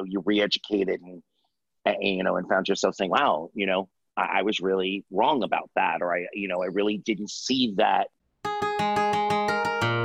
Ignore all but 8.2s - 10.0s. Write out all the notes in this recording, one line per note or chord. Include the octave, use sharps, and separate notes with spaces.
G#4
G#4
G#3
G#4
G#3
G#3
A#4
A#4
A#2